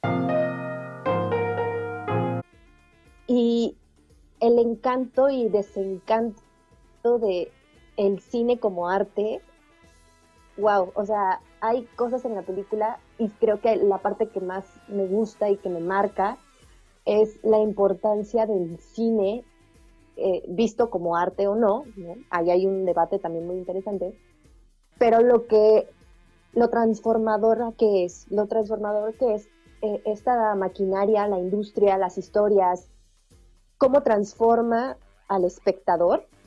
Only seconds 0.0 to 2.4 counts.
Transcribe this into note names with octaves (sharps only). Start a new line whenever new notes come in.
C3 F3 A#3 F5
D#5
G#2 F3 A#3 C5
A#4
A#4
A#2 F3 C4 G#4